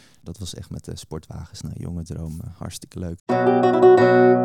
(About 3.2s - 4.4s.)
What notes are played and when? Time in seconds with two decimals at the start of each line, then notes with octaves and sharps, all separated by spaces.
3.29 B2 F#3 F#4
3.46 G4
3.63 F#4
3.73 E4
3.82 F#4
3.97 B2 F#3 F#4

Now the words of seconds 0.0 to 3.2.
Dat was echt met de sportwagens. Nou, jonge droom, eh, hartstikke leuk.